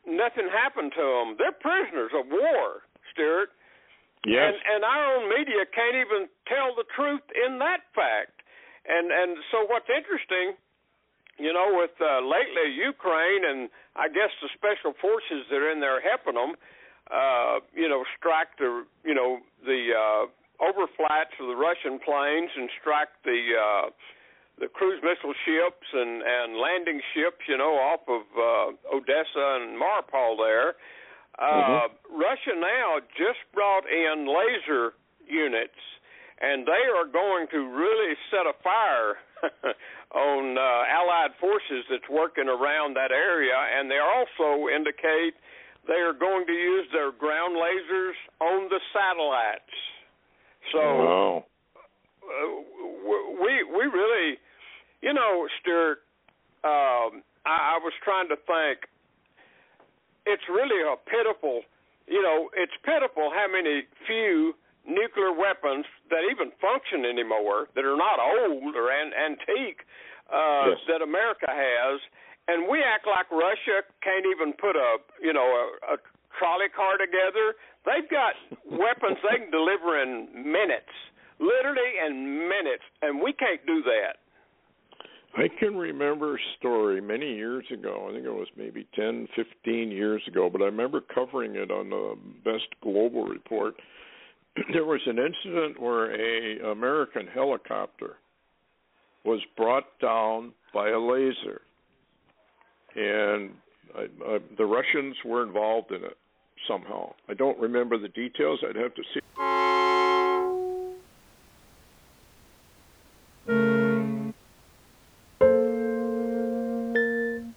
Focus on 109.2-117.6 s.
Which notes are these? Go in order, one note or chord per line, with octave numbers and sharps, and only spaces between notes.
C#4 F#4 A4 C6
C#3 A3 A#4
A#3 A4 C5
A#4 A6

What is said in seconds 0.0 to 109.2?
nothing happened to them. They're prisoners of war, Stewart. Yes. And, and our own media can't even tell the truth in that fact. And and so what's interesting, you know, with uh, lately Ukraine and I guess the special forces that are in there helping them, uh, you know, strike the you know the uh, overflights of the Russian planes and strike the uh, the cruise missile ships and and landing ships, you know, off of uh, Odessa and Mariupol there. Uh, mm-hmm. Russia now just brought in laser units, and they are going to really set a fire on uh, Allied forces that's working around that area, and they also indicate they are going to use their ground lasers on the satellites. So wow. uh, we we really you know, Stewart, um, I, I was trying to think. It's really a pitiful, you know, it's pitiful how many few nuclear weapons that even function anymore that are not old or an, antique uh, yes. that America has, and we act like Russia can't even put a, you know, a, a trolley car together. They've got weapons they can deliver in minutes, literally in minutes, and we can't do that. I can remember a story many years ago. I think it was maybe 10, 15 years ago, but I remember covering it on the Best Global Report. there was an incident where a American helicopter was brought down by a laser, and I, I, the Russians were involved in it somehow. I don't remember the details. I'd have to see